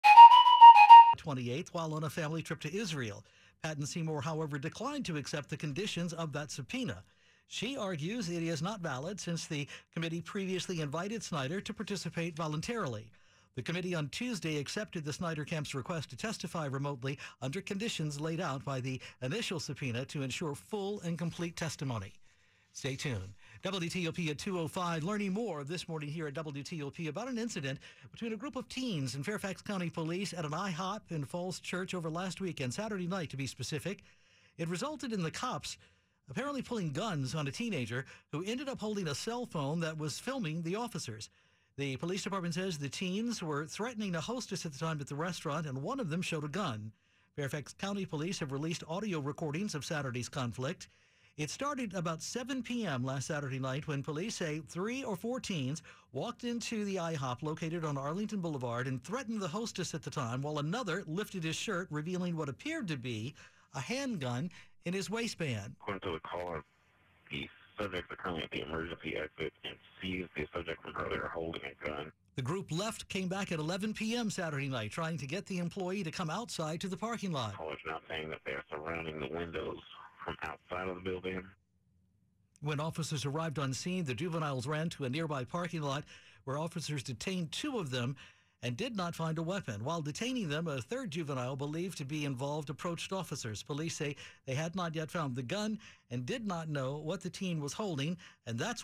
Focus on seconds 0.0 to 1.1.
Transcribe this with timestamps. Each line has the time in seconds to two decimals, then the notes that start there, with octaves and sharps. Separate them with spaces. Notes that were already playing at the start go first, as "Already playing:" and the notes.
0.04 G#5
0.15 A#5
0.30 B5
0.45 B5
0.60 A#5
0.74 G#5
0.89 A#5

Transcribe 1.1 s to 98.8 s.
28th while on a family trip to Israel. Patton Seymour, however, declined to accept the conditions of that subpoena. She argues it is not valid since the committee previously invited Snyder to participate voluntarily. The committee on Tuesday accepted the Snyder Camp's request to testify remotely under conditions laid out by the initial subpoena to ensure full and complete testimony. Stay tuned. WTOP at 205, learning more this morning here at WTOP about an incident between a group of teens and Fairfax County Police at an IHOP in Falls Church over last weekend, Saturday night to be specific. It resulted in the cops apparently pulling guns on a teenager who ended up holding a cell phone that was filming the officers. The police department says the teens were threatening a hostess at the time at the restaurant, and one of them showed a gun. Fairfax County Police have released audio recordings of Saturday's conflict. It started about 7 p.m. last Saturday night when police say three or four teens walked into the IHOP located on Arlington Boulevard and threatened the hostess at the time, while another lifted his shirt, revealing what appeared to be a handgun in his waistband. According to the caller, the subjects are currently at the emergency exit and sees the subject from earlier holding a gun. The group left, came back at 11 p.m. Saturday night, trying to get the employee to come outside to the parking lot. Callers now saying that they're surrounding the windows from outside of the building. When officers arrived on scene, the juveniles ran to a nearby parking lot where officers detained two of them and did not find a weapon. While detaining them, a third juvenile believed to be involved approached officers. Police say they had not yet found the gun and did not know what the teen was holding, and that's